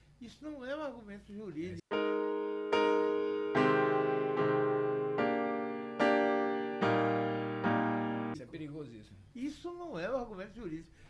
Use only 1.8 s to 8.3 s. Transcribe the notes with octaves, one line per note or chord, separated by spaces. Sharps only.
G#3 D#4 A#4
G#3 D#4 A#4
C3 D#3 G#3 C4 G4
C3 D#3 G#3 C4 G4
A#3 D4 G4
A#3 D4 G4
A#2 G3 A#3 D#4
A#2 G3 A#3 D#4